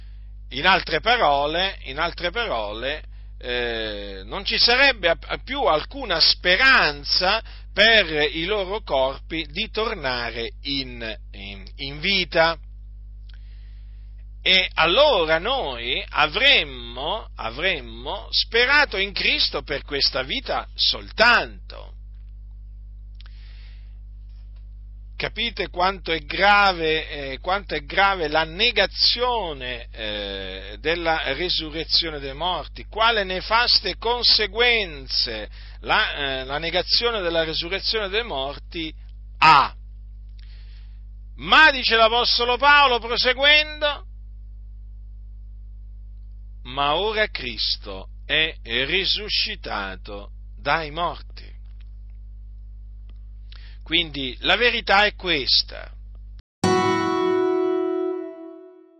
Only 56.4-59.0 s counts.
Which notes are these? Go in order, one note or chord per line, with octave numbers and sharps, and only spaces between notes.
E4 F#4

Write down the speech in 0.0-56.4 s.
In altre parole, in altre parole eh, non ci sarebbe più alcuna speranza per i loro corpi di tornare in, in, in vita. E allora noi avremmo, avremmo sperato in Cristo per questa vita soltanto capite quanto è grave, eh, quanto è grave la negazione eh, della risurrezione dei morti, quale nefaste conseguenze la, eh, la negazione della risurrezione dei morti ha. Ma dice l'Apostolo Paolo proseguendo, ma ora Cristo è risuscitato dai morti. Quindi la verità è questa.